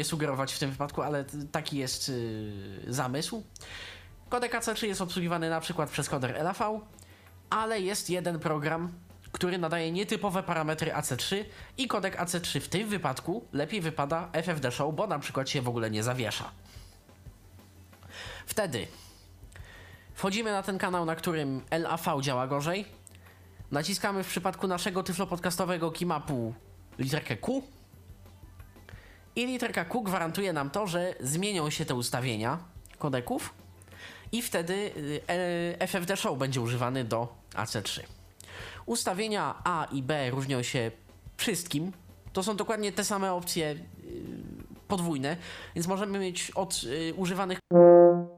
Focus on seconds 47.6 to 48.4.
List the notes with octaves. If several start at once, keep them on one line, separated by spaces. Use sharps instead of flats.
F3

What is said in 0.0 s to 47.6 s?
sugerować w tym wypadku, ale taki jest yy, zamysł. Kodek AC3 jest obsługiwany na przykład przez koder LAV, ale jest jeden program, który nadaje nietypowe parametry AC3 i kodek AC3 w tym wypadku lepiej wypada FFD Show, bo na przykład się w ogóle nie zawiesza. Wtedy wchodzimy na ten kanał, na którym LAV działa gorzej. Naciskamy w przypadku naszego tyflo podcastowego kimapu literkę Q. I literka Q gwarantuje nam to, że zmienią się te ustawienia kodeków i wtedy y, e, FFD Show będzie używany do AC3. Ustawienia A i B różnią się wszystkim. To są dokładnie te same opcje y, podwójne, więc możemy mieć od y, używanych